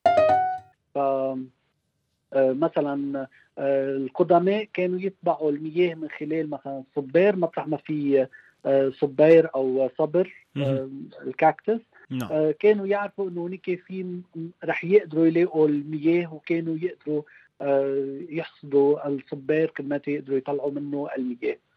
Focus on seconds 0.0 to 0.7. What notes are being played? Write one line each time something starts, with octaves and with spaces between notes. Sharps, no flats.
F5
D#5
F#5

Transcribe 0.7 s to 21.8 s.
ف مثلا القدماء كانوا يتبعوا المياه من خلال مثلا صبير مطرح ما في صبير أو صبر الكاكتس نعم. آه كانوا يعرفوا إنه هناك في رح يقدروا يلاقوا المياه وكانوا يقدروا آه يحصدوا الصبار كما يقدروا يطلعوا منه المياه